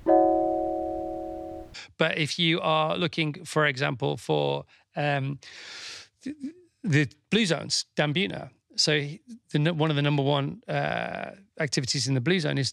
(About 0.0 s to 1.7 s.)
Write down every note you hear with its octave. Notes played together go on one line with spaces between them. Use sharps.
E4 F#4 C#5 D#5 F#5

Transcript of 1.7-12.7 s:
But if you are looking, for example, for um, the blue zones, Dan. So he- the, one of the number one uh, activities in the blue zone is